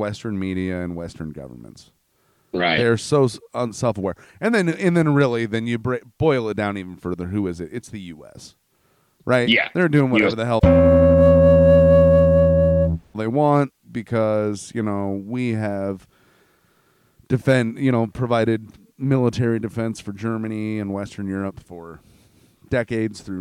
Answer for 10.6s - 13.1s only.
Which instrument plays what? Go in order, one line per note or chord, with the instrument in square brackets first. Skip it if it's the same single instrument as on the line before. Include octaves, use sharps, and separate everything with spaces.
[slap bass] E2 C4 [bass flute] C#5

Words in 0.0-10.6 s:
Western media and Western governments. Right. They're so self aware, and then and then really, then you bra- boil it down even further. Who is it? It's the U.S. Right? Yeah. They're doing whatever US. the hell